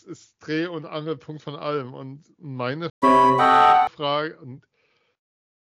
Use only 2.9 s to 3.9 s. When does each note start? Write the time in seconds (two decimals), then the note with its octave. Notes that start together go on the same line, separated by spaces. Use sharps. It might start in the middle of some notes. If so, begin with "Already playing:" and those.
3.03 C3 C#5 B5
3.39 A4 D#5 F#5 G5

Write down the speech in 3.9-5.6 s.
Frage und